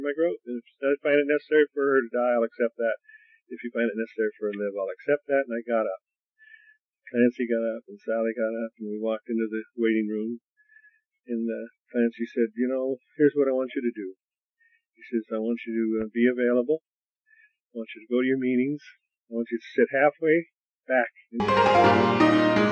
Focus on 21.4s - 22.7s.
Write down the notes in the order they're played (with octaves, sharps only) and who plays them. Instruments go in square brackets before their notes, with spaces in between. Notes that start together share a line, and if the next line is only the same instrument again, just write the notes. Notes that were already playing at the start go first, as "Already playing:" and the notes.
Already playing: [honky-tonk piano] G#2 G3 G#4 G#5
C5 C6
A#4 A#5
G#4 G#5
F4 F5
A#2 G3
D#4 D#5
G#3